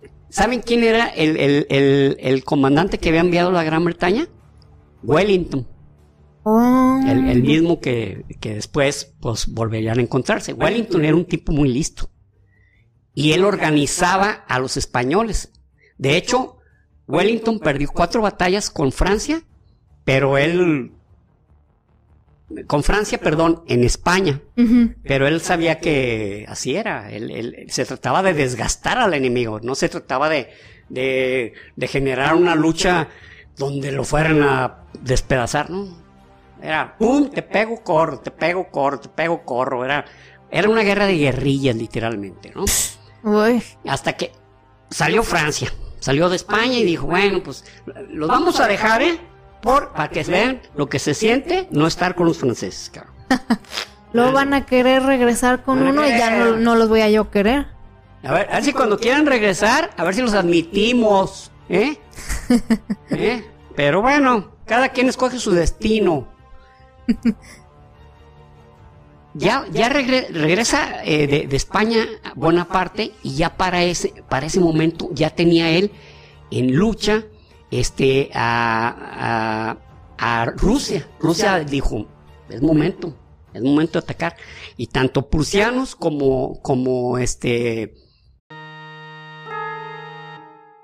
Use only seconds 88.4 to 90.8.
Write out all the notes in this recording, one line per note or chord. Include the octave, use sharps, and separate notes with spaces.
D#3 A#4 A#5
G#4 A4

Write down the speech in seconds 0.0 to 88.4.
¿Saben quién era el, comandante que había enviado a la Gran Bretaña? Wellington. Oh. El, mismo que, después pues, volverían a encontrarse. Wellington era un tipo muy listo. Y él organizaba a los españoles. De hecho, Wellington perdió cuatro batallas con Francia, pero él con Francia, perdón, en España. Pero él sabía que así era. Él, se trataba de desgastar al enemigo, no se trataba de, de, generar una lucha donde lo fueran a despedazar, ¿no? Era, ¡pum! Te pego, corro, te pego, corro, te pego, corro. Era, era una guerra de guerrillas, literalmente, ¿no? Hasta que salió Francia, salió de España y dijo, bueno, pues los vamos a dejar, ¿eh? Por, para que vean lo que se siente no estar con los franceses, cabrón. Luego van a querer regresar con uno y ya no, los voy a yo querer. A ver, a ver si cuando quieran regresar, a ver si los admitimos, ¿eh? ¿Eh? Pero bueno, cada quien escoge su destino. Ya, ya regresa eh, de, de, España Bonaparte y ya para ese, para ese momento ya tenía él en lucha este, a, a, Rusia. Rusia dijo, es momento, es momento de atacar. Y tanto prusianos como, como este,